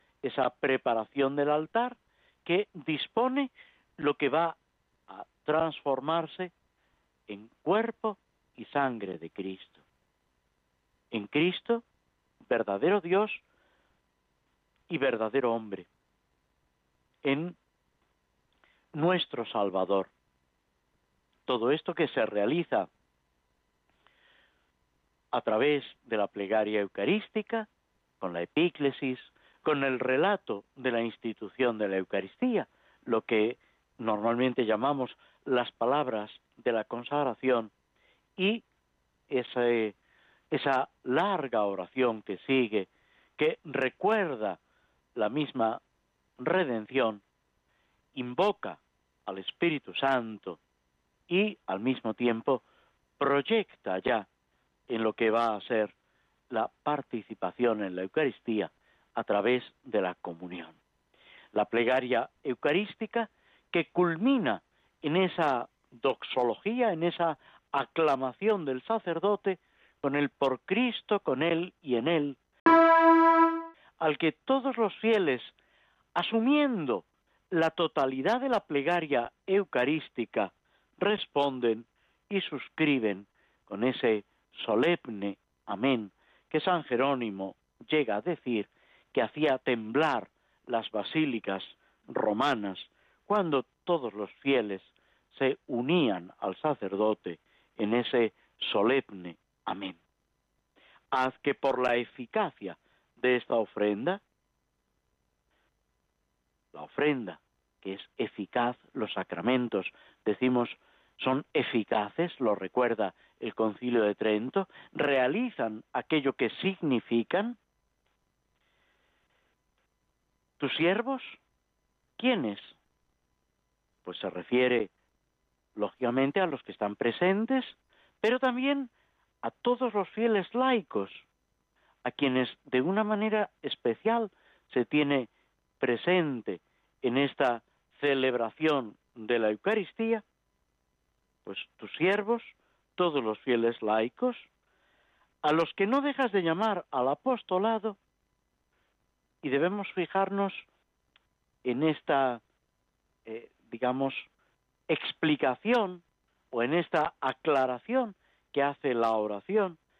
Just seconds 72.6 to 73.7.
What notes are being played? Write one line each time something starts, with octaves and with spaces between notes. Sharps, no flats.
E4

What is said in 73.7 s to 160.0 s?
al que todos los fieles, asumiendo la totalidad de la plegaria eucarística, responden y suscriben con ese solemne amén que San Jerónimo llega a decir que hacía temblar las basílicas romanas cuando todos los fieles se unían al sacerdote en ese solemne amén. Haz que por la eficacia de esta ofrenda, la ofrenda que es eficaz, los sacramentos, decimos, son eficaces, lo recuerda el concilio de Trento, realizan aquello que significan. ¿Tus siervos? ¿Quiénes? Pues se refiere, lógicamente, a los que están presentes, pero también a todos los fieles laicos, a quienes de una manera especial se tiene presente en esta celebración de la Eucaristía, pues tus siervos, todos los fieles laicos, a los que no dejas de llamar al apostolado, y debemos fijarnos en esta, eh, digamos, explicación o en esta aclaración que hace la oración,